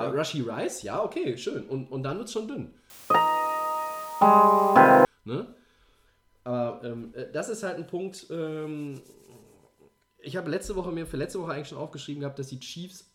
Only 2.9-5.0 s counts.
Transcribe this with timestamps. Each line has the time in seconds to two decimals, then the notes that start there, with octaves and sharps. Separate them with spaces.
3.10 D#5 A#5
4.21 G3 G#3
4.76 C3 D#3 F4 B4